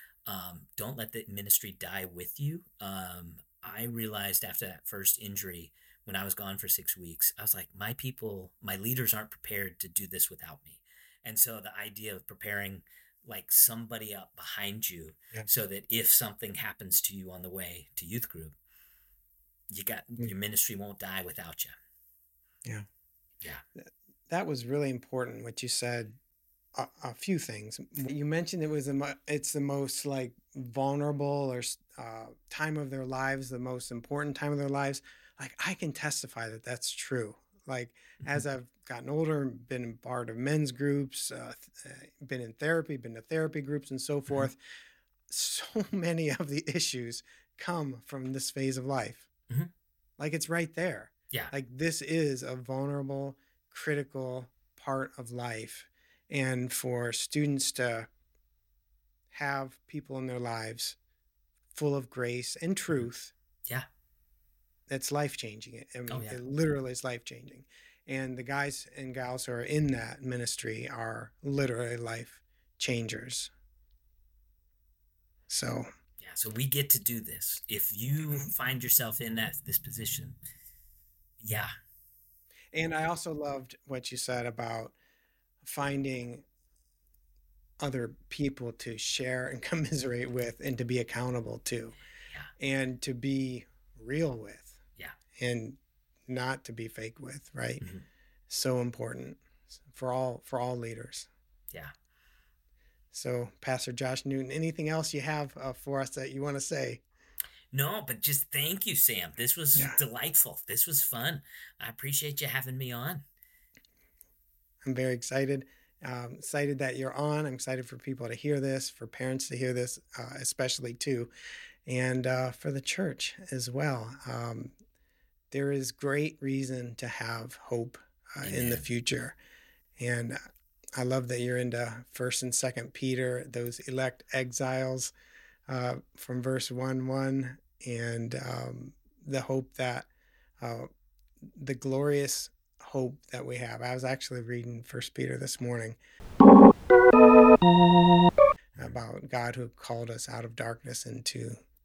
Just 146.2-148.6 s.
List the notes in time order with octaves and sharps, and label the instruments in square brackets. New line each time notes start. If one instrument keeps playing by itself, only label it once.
[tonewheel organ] G3 G#3 A#3 C4 C#4
F#4 B4
B3 A4 D#5
F3 A#5
C#5 D5